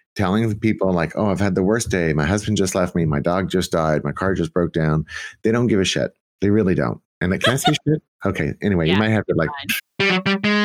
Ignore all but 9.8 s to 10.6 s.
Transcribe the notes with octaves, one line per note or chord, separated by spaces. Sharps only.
G3
F#3
G3
G#3